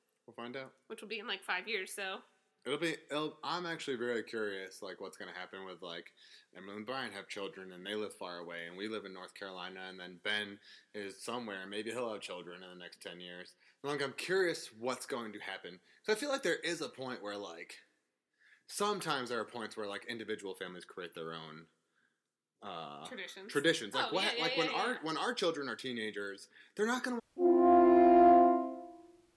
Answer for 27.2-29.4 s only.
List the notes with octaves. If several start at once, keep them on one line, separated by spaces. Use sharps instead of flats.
C4 E4 F4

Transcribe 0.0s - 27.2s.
We'll find out. which will be in like five years. So It'll be. It'll, I'm actually very curious, like what's going to happen with like Emily and Brian have children, and they live far away, and we live in North Carolina, and then Ben is somewhere, and maybe he'll have children in the next ten years. Like I'm curious what's going to happen. So I feel like there is a point where like sometimes there are points where like individual families create their own. Uh, traditions. traditions. Like Oh, what? yeah, yeah, like when yeah, our when our children are teenagers, they're not going to